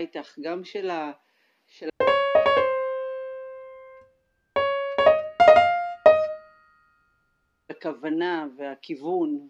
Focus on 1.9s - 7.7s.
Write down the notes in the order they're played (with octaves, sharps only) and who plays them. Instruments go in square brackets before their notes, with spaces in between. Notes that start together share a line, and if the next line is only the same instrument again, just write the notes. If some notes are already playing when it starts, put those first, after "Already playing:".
[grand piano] C5
C#5
D#5
C#5
C5
C#5
C#5
D#5
F5
D#5
F5
D#5